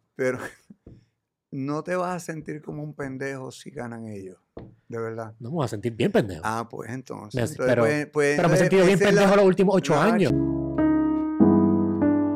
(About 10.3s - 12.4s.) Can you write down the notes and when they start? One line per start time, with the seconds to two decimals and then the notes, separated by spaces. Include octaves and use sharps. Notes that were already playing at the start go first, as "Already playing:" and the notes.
Already playing: C#2 C#3 E3 E4
10.78 D#4
11.40 G2 E3 G#3 B3
12.02 D4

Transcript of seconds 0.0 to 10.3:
Pero no te vas a sentir como un pendejo si ganan ellos. De verdad. No me voy a sentir bien pendejo. Ah, pues entonces. pero, pues, pues, pero me he sentido bien pendejo los últimos ocho no, años.